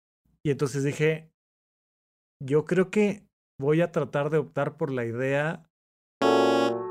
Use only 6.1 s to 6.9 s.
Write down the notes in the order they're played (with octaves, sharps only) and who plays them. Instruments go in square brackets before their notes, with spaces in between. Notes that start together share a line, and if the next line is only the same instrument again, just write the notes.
[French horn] A#2 [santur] F#3 A3 [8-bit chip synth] C#4 [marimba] A4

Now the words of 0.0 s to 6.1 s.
Y entonces dije, yo creo que voy a tratar de optar por la idea